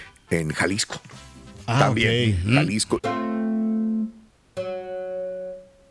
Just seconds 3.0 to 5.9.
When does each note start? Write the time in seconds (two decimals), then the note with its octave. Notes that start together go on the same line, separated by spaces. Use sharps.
3.04 A3 C4 F4
4.57 F#3